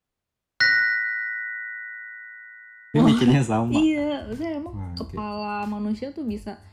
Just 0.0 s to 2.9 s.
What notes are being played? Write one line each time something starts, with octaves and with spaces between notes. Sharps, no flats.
F#6 A#6 B6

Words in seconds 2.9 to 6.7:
semua. mikirnya sama. iya maksudnya emang oke. kepala manusia tuh bisa